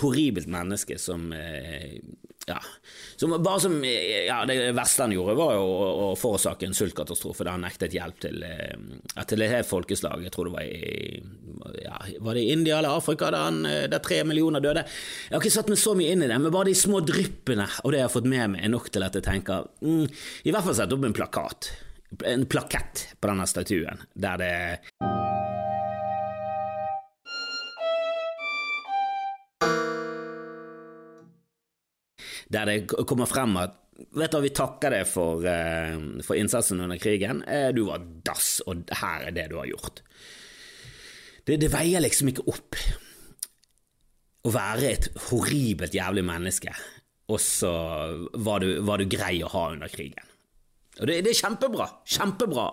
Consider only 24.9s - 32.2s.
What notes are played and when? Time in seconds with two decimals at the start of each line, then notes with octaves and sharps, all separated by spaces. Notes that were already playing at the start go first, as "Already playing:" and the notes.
25.01 F#2 A#2 G3 D#5 F5 G5
27.28 F6
27.79 E5
28.41 D6
28.87 G5
29.61 E3 A#3